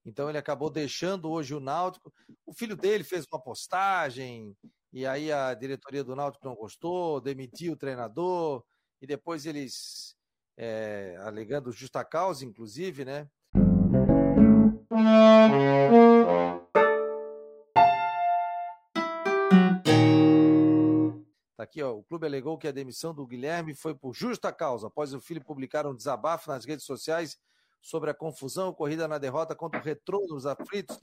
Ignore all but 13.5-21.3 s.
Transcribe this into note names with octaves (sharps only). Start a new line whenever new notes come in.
G1 F2
C2 C3
F#1 E3 C#4
G#1 F#2 A3 C#4
A3
C#3
A#3
F2
A4 D5 D#6
F5 A5
E4
G4
F#3
D#2 A#2 D#3 F#4 C#5 G5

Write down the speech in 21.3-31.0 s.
Tá aqui, ó. O clube alegou que a demissão do Guilherme foi por justa causa, após o filho publicar um desabafo nas redes sociais sobre a confusão ocorrida na derrota contra o Retrô nos aflitos.